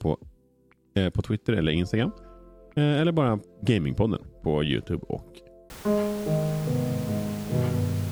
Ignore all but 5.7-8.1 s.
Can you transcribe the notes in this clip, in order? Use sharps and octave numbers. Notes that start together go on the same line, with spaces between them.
G#3
D#3
G#2 C3 B3
G#2
G2 B2 D#3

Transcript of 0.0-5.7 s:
på, eh, på Twitter eller Instagram. Eh, eller bara Gamingpodden på Youtube och